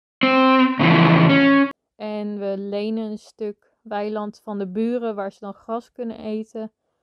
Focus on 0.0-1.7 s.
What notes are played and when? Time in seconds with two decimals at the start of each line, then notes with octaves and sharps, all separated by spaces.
0.23 C4
0.80 A2 C#3 E3 F3
1.29 C#4